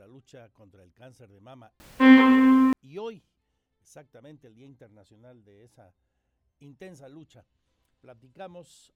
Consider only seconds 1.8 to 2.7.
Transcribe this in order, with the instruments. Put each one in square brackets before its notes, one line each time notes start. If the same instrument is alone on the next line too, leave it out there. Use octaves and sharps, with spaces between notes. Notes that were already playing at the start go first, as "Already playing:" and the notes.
[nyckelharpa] C4